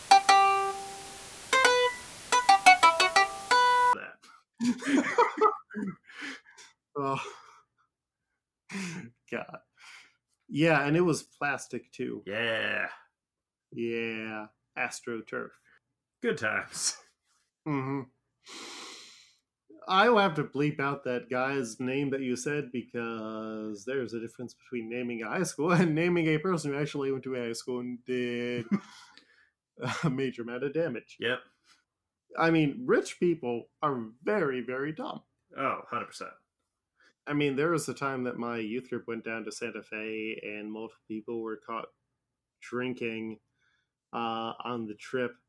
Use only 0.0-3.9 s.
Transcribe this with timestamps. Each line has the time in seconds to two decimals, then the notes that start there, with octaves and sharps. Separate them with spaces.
0.11 G4
0.29 G4
1.53 C5
1.65 B4
2.32 B4
2.49 G4
2.66 F#4
2.83 E4
3.00 F#4
3.16 G4
3.51 B4